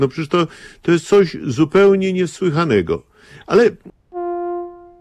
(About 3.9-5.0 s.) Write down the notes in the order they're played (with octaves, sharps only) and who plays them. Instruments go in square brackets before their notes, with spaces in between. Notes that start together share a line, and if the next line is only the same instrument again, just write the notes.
[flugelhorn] F4